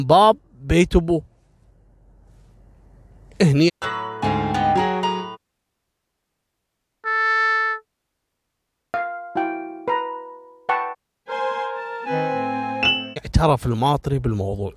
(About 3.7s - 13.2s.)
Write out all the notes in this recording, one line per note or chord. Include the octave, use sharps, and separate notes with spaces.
A2 F#3 B4 E6 F#6
D2 G#2 A3 C4 F4 G#5
B3 G4 D#5
F#3 F#4 G#4 A#4 C#5
A2 B4 A#5
A4
F5
E4 F#4 F5 G5
B4 A#5
B4 F#5 G5 A5 C#6
A#4 C5 G#5 C6
A5
D#3 C4 B4 G#5
A2
E7 F#7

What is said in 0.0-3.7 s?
باب بيت أبوه. هني